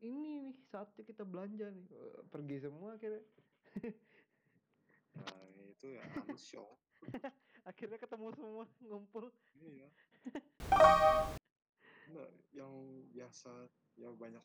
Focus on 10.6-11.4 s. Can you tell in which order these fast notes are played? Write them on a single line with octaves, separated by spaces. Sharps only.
G5 D6 D#5 C#6